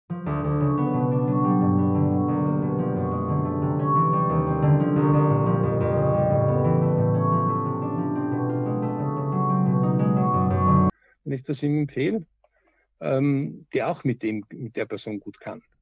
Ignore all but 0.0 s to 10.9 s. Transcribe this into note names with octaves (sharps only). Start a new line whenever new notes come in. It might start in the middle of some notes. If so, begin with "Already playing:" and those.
F3
D2
D2
C#3
B3
B2
D4
F#3
G3
G2
B3
D3
F#3
C2
A#3
B2
F3
F#2
G#3
D3
A3
C3
C#4
E3
G3
D#2
C4
D3
F3
C2
C2
A#2
F3
F2
F2
C#3
G3
A2
B3
E3
A3
A2
C#4
F3
A3
C3
D4
F3
C4
B2
F4
G#3
A3
C#3
C#3
F#3
C4
B2
D#4
G#3
F#3
F#2
F#2
D3